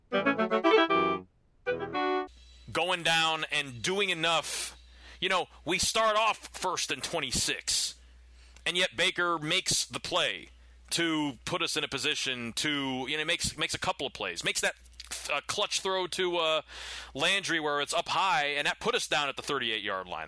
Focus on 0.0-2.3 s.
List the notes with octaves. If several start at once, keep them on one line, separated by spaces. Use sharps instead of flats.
A2 E3 G3 B3
A3 C#4
F#3 A3
F#3 A3
E4 G4
A4
E4 G4
F#2 E3 E4 G4
E2 B2 G4 B4
E4 G4
D4 F#4